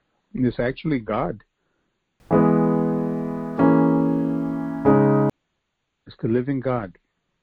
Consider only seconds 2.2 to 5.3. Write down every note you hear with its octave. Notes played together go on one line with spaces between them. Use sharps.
E3 G#3 B3
E3 A#3 C#4 G#4
C#3 G#3 D#4